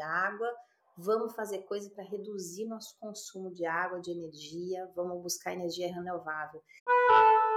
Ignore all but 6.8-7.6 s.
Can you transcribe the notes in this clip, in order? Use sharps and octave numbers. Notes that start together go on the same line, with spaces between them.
B4
A4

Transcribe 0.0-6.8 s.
água. Vamos fazer coisa para reduzir nosso consumo de água, de energia. Vamos buscar energia renovável.